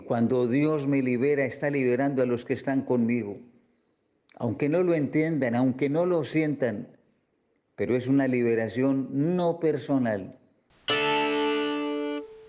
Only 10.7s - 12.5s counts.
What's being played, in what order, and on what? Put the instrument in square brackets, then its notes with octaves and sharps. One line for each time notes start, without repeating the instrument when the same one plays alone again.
[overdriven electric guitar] D4 E5 [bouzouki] A4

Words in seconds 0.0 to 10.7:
cuando Dios me libera, está liberando a los que están conmigo. Aunque no lo entiendan, aunque no lo sientan, pero es una liberación no personal,